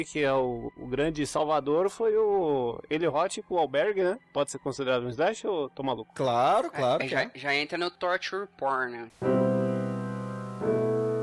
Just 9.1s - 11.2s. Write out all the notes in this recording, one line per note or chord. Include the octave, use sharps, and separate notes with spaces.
B2 G3 C4 E4 G4
B2 A3 E4